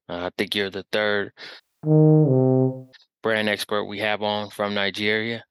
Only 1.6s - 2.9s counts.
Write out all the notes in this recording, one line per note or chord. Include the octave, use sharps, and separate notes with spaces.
D#3
C3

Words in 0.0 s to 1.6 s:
Uh, I think you're the third